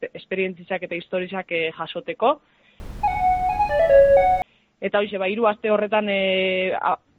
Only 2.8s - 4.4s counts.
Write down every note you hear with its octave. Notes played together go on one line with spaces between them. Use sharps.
G#5
F#5
G#5
G#5
D5
E5
C#5
C#5
F#5